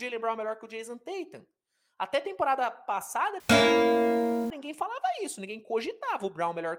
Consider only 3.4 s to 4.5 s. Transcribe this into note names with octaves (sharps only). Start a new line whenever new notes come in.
A#3 C#4 E4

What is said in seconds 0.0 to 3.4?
o Jalen Brown é melhor que o Jason Tatum. Até temporada passada